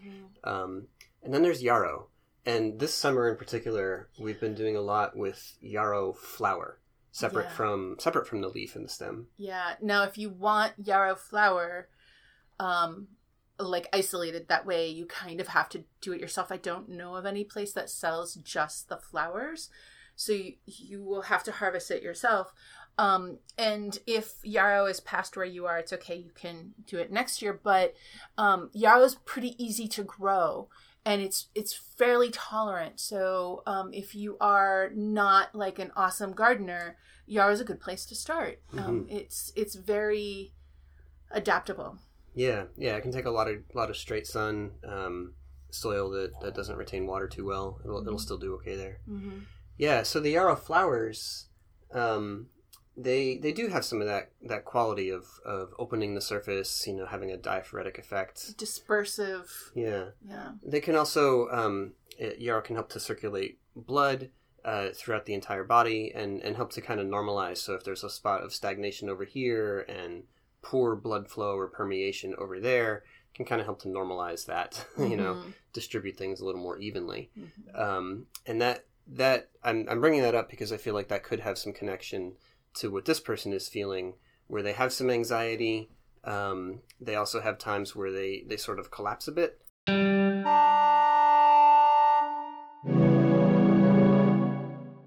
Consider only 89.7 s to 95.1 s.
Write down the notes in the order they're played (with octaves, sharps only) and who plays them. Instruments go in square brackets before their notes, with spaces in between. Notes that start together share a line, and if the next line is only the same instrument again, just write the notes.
[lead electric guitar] G3
[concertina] D4 A#5
[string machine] C#3 E3 G3 B3 C#5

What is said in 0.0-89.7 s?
Mm-hmm. Um, and then there's yarrow, and this summer in particular, we've been doing a lot with yarrow flower, separate Yeah. from separate from the leaf and the stem. Yeah. Now, if you want yarrow flower, um, like isolated that way, you kind of have to do it yourself. I don't know of any place that sells just the flowers, so you, you will have to harvest it yourself. Um, and if yarrow is past where you are, it's okay. You can do it next year. But um, yarrow is pretty easy to grow, and it's it's fairly tolerant. So um, if you are not like an awesome gardener, yarrow is a good place to start. Um, it's it's very adaptable. Yeah, yeah, it can take a lot of lot of straight sun, um, soil that, that doesn't retain water too well. It'll it'll still do okay there. Mm-hmm. Yeah, so the yarrow flowers, um, they they do have some of that that quality of of opening the surface, you know, having a diaphoretic effect. Dispersive. Yeah, Yeah. they can also um, it, yarrow can help to circulate blood. Uh, throughout the entire body and, and help to kind of normalize. So if there's a spot of stagnation over here and poor blood flow or permeation over there, can kind of help to normalize that. you know, Mhm. distribute things a little more evenly. Mhm. Um, and that that I'm I'm bringing that up because I feel like that could have some connection to what this person is feeling, where they have some anxiety. Um, they also have times where they they sort of collapse a bit.